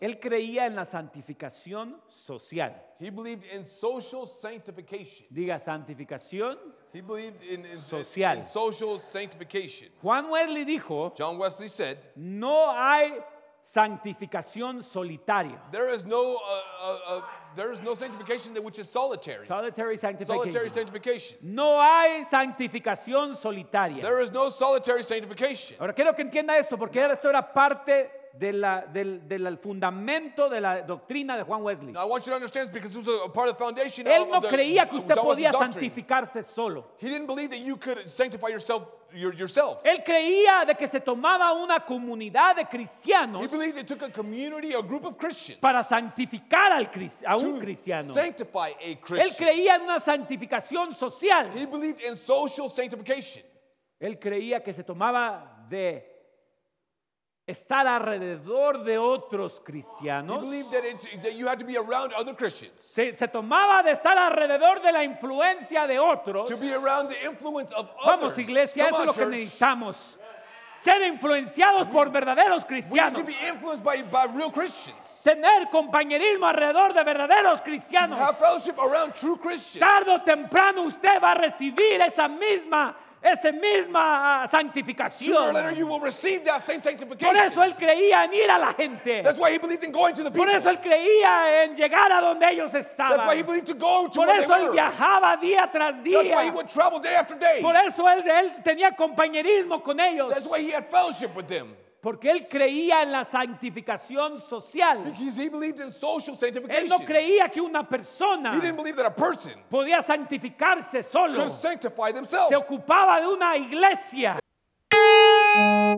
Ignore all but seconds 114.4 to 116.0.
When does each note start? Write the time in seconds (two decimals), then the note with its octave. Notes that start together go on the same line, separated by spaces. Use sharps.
114.93 G#4 A4
115.57 G#3